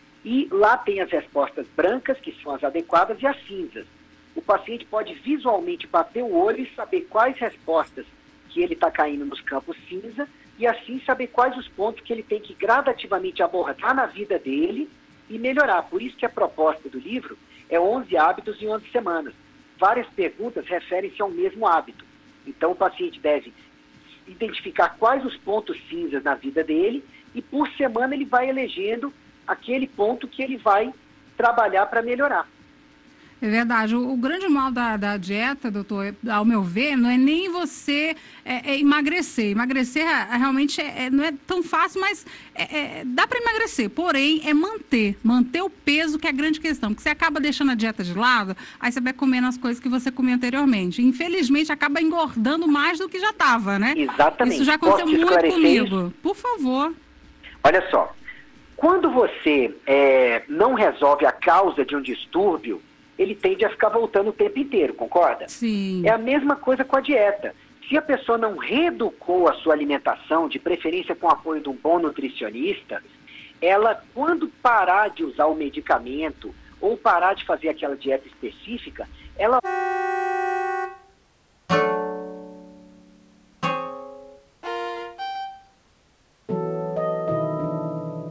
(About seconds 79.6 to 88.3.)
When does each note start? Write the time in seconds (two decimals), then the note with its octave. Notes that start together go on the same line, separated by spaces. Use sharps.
79.64 F#4 G4
81.69 F#3 A3 D4 A4
83.63 C4 G#4 C#5
84.64 F4 A#4
85.19 G5
86.49 E3 F#3 B3 A4
86.96 D#5
87.28 B2 D#3 E4 D#5
87.60 E3 D4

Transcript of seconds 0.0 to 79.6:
e lá tem as respostas brancas, que são as adequadas, e as cinzas. O paciente pode visualmente bater o olho e saber quais respostas ele está caindo nos campos cinza e assim saber quais os pontos que ele tem que gradativamente abordar na vida dele e melhorar. Por isso que a proposta do livro é 11 hábitos em 11 semanas. Várias perguntas referem-se ao mesmo hábito. Então, o paciente deve identificar quais os pontos cinzas na vida dele e, por semana, ele vai elegendo aquele ponto que ele vai trabalhar para melhorar. É verdade. O, o grande mal da, da, dieta, doutor, ao meu ver, não é nem você é, é emagrecer. Emagrecer é, realmente é, é, não é tão fácil, mas é, dá para emagrecer. Porém, é manter. Manter o peso que é a grande questão. Porque você acaba deixando a dieta de lado, aí você vai comendo as coisas que você comia anteriormente. Infelizmente, acaba engordando mais do que já estava, né? Exatamente. Isso já aconteceu muito comigo. Por favor. Olha só. Quando você não resolve a causa de um distúrbio, ele tende a ficar voltando o tempo inteiro, concorda? Sim. É a mesma coisa com a dieta. Se a pessoa não reeducou a sua alimentação, de preferência com o apoio de um bom nutricionista, ela, quando parar de usar o medicamento ou parar de fazer aquela dieta específica, ela